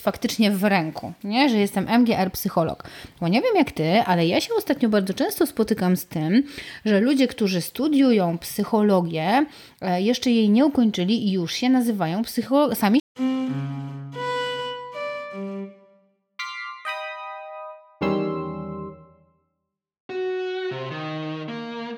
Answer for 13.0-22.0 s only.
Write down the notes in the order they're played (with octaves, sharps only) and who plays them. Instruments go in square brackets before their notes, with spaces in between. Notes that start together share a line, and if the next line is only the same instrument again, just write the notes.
[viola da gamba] C4
C#3
B4
D5
G3
[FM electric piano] C6 D6 F6 B6 C7
D#5 G5 B5 D#6
E2 D#3 G3 C#4 C6 E6
[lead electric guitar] F#4
C3
D#3
A#3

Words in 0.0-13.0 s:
faktycznie w ręku, nie? Że jestem MGR psycholog. Bo nie wiem jak ty, ale ja się ostatnio bardzo często spotykam z tym, że ludzie, którzy studiują psychologię, e, jeszcze jej nie ukończyli i już się nazywają psycho- sami